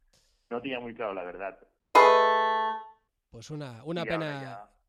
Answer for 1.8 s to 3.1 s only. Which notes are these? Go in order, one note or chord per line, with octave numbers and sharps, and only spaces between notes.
A3 G#4 B4 D#5